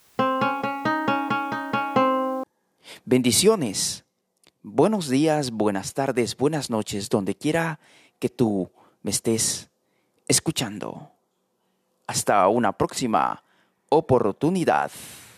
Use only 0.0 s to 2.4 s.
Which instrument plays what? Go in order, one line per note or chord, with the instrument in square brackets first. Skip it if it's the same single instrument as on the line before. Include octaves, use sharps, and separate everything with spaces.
[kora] C4
C#4
C#4
D#4
C#4
C#4
D#4
C#4
C4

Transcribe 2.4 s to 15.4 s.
Bendiciones. Buenos días, buenas tardes, buenas noches, donde quiera que tú me estés escuchando. Hasta una próxima oportunidad.